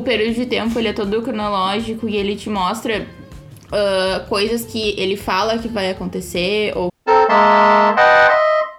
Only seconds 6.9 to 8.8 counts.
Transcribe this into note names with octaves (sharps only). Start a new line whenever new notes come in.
C4 A4 A#4 A5
G#3 A#3 E5 A5 C6
B4 D#5 F#5 G5 A5 C6
D#5 E5 C6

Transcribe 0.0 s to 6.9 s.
período de tempo ele é todo cronológico e ele te mostra ah, coisas que ele fala que vai acontecer ou